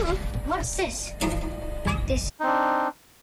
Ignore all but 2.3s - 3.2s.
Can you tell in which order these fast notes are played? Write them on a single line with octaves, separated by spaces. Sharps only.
D#4 C4 D4